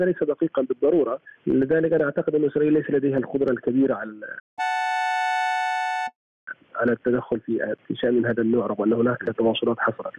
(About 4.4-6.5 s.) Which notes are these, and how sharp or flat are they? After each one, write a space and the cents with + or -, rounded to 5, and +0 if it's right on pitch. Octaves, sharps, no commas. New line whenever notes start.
F#5 +0 A5 +0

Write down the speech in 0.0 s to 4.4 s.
ليس دقيقا بالضرورة. لذلك أنا أعتقد أن إسرائيل ليس لديها القدرة الكبيرة على